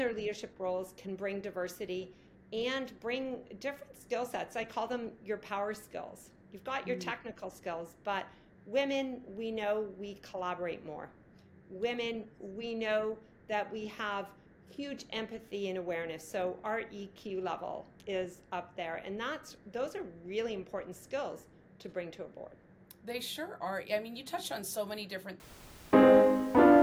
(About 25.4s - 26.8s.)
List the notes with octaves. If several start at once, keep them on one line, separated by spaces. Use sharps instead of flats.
G#3 C4 D#4 G#4
B3 D4 F4